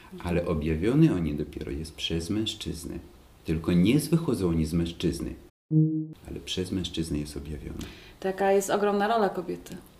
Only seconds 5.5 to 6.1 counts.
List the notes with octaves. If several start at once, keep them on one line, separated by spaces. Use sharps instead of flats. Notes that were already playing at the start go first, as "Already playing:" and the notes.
D#3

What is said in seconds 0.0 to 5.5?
Ale objawione oni dopiero jest przez mężczyznę. Tylko nie wychodzą oni z mężczyzny,